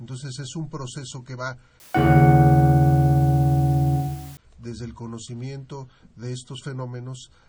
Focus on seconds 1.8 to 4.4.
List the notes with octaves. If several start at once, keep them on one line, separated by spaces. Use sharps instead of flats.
D#2 C#3 C#4 E4 F#5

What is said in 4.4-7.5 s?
desde el conocimiento de estos fenómenos